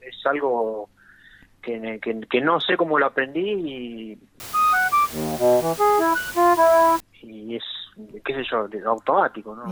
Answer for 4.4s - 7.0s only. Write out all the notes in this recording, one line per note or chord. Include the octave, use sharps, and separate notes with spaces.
D#6
F#5
D6
D#2
B2
E3
G#4
E4
F#6
F4
E4